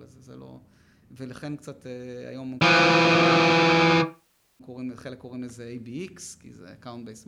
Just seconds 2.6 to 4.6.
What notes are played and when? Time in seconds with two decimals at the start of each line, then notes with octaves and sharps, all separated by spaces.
2.62 E3 F3